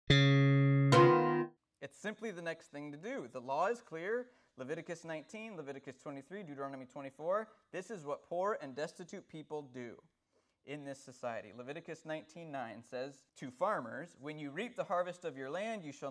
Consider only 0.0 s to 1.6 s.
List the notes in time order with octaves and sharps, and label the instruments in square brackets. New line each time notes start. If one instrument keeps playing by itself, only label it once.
[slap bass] C#3
[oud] D#3 B3 F4